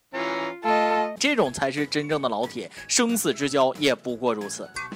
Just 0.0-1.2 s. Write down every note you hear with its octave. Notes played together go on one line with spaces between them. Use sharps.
E3 C#4 F4 A#5
A3 F4 A4 D#5